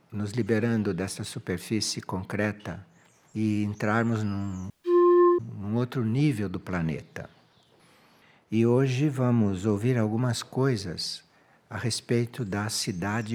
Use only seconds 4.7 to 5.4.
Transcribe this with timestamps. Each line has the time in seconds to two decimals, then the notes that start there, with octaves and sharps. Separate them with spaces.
4.85 F4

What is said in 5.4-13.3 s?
num outro nível do planeta. E hoje vamos ouvir algumas coisas a respeito da Cidade